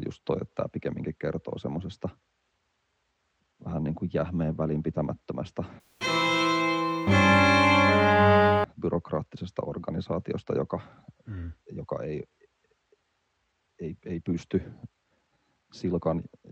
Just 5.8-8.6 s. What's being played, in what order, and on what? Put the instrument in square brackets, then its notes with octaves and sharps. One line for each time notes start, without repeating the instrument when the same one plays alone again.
[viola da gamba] E3 C5
[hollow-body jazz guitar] G2 [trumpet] C#4 [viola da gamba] D4 C5
[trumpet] G#3